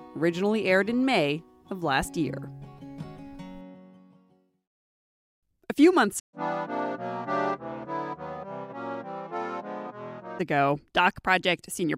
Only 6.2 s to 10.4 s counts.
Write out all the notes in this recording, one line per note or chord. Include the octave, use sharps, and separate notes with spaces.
E3 G3 B3 D4
C3 F3 A#3 D4
B2 F#3 A#3
C#3 F#3 A3 D4 G4
D2 C3 E3
D3 F#3 B3 E4
D#2 D#3 F#3 B3
C3 E3 G3
A#2 F#3 A#3 C#4
E3 G3 C4
A#2 G3 C4 F4 A4
D3 F3 G#3 B3
E2 B2 G#3
A#2 F#3 A#3 D#4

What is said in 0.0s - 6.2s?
originally aired in May of last year. A few months